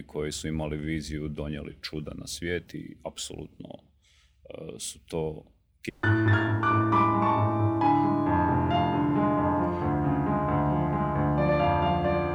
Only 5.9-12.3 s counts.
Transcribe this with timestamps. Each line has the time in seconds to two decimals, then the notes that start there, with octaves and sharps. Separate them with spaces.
6.03 A2 F#6 A6
6.26 A2 A6
6.33 F6 G#6
6.48 A2
6.63 D6 F#6
6.70 A2
6.92 G#3 B5 D6
7.14 G#3
7.22 A5 C#6
7.37 A2
7.59 A2
7.81 D3 G#5 B5
8.04 G#3
8.26 F2
8.48 F1
8.70 F2 F5
8.93 D3
9.15 G#3
9.37 F2
9.59 F3
9.81 D2
10.04 C#3
10.26 G#3
10.48 D2
10.71 F3
10.93 G#3
11.15 D2
11.38 F3 D5
11.49 D5
11.59 F2 F5
11.82 F3 F5
12.04 F3 D5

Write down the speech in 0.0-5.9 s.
koji su imali viziju, donijeli čuda na svijet i apsolutno su to